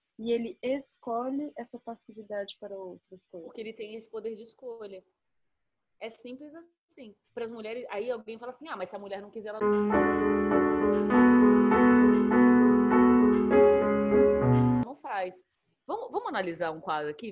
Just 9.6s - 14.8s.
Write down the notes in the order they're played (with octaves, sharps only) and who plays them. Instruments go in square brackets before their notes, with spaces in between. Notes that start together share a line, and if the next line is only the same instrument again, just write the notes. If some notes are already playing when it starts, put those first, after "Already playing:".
[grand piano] G#3
D4 F#4 A4
G#3
D4 F#4 A4
G#3
B3 F#4 A4
G#3
B3 F#4 A4
G#3
B3 F#4 A4
G#3
B3 F#4 A4
G#3
C#4 G#4
G#3
C#4 G#4
B2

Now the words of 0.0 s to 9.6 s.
e ele escolhe essa passividade para outras coisas? Porque ele tem esse poder de escolha. É simples assim. Para as mulheres, aí alguém fala assim: ah, mas se a mulher não quiser, ela